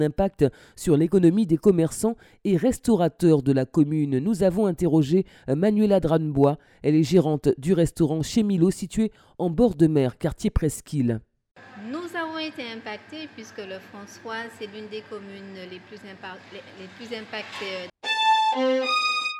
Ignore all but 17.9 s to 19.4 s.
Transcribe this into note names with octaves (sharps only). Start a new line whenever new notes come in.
A5
C4
D#6